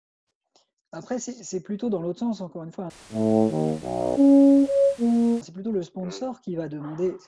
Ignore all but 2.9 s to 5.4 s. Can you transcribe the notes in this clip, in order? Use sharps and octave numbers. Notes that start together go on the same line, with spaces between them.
A2
D#2
B1
C#4
C#5
A#3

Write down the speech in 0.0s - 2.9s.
Après, c'est plutôt dans l'autre sens, encore une fois, hein.